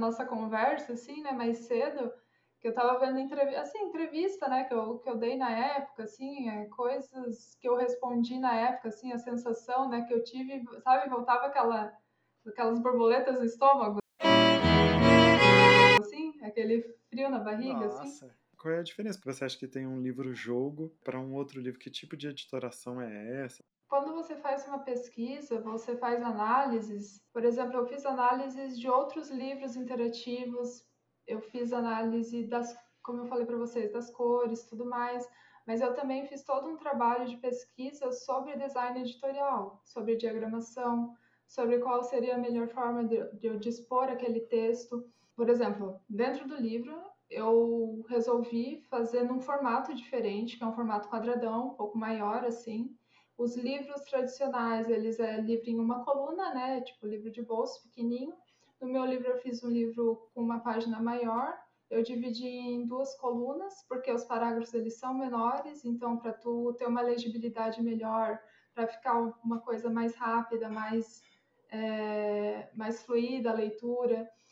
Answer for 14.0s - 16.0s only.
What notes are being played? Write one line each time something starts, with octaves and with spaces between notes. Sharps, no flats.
A#2 G3 C#4 E4
E2 D#3 G#3 B3 E4
A#2 A#3 C#4 E4
B2 G3 C#4 G#4 B4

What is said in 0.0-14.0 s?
nossa conversa, assim, né, mais cedo, que eu tava vendo entrevista, assim, entrevista, né, que eu, que eu dei na época, assim, é, coisas que eu respondi na época, assim, a sensação, né, que eu tive, sabe, voltava aquela, aquelas borboletas no estômago,